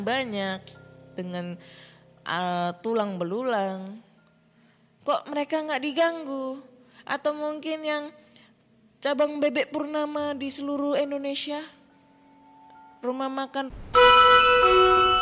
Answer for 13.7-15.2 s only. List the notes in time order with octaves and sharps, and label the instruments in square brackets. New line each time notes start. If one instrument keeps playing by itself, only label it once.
[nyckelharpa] B4 [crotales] E6
[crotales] E6
[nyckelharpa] B4
[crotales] E7
[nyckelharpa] F#4 [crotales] E6
[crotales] E6